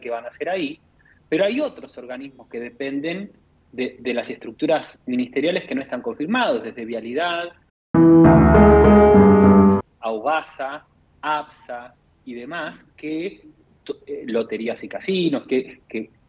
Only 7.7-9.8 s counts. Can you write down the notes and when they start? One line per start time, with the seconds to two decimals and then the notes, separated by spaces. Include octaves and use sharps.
7.94 E3
8.24 D2
8.54 G#3
8.84 G#3
9.14 G2
9.43 G2